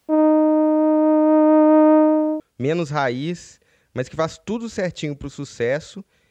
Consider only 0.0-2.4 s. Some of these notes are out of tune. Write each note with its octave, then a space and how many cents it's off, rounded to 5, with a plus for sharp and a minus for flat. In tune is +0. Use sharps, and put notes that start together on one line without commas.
D#4 -15